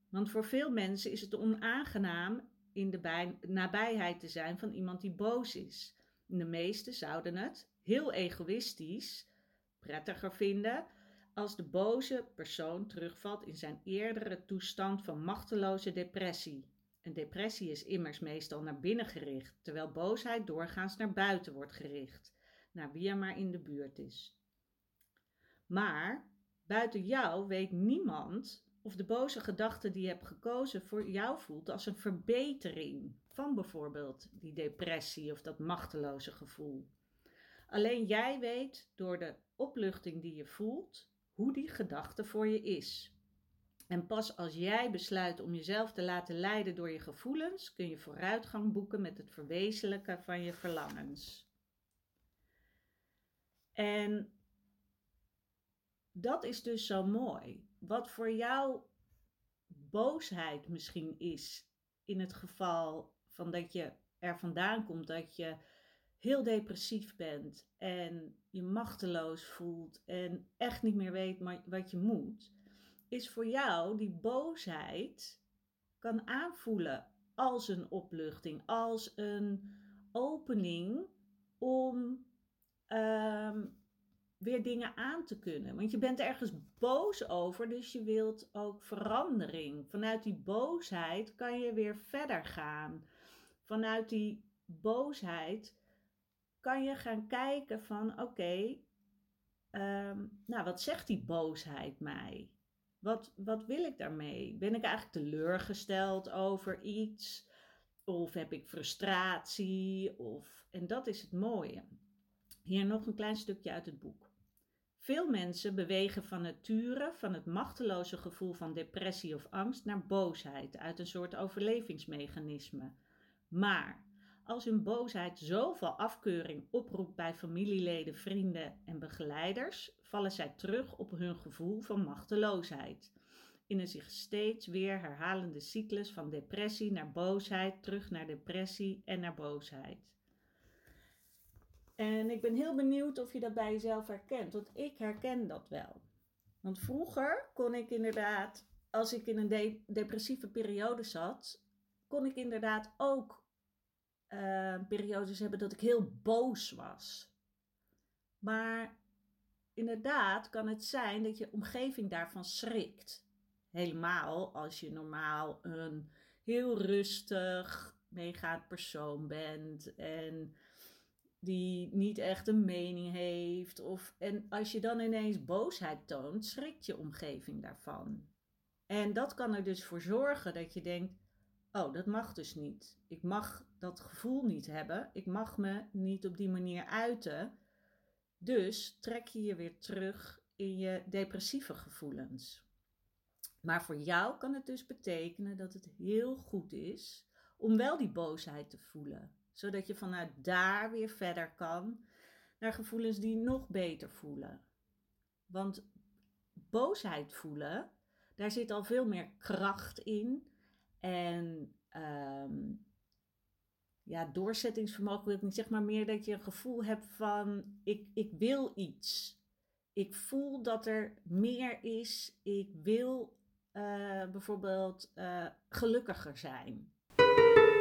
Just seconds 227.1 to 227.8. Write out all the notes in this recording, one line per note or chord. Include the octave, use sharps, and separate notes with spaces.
B4
A#4
A4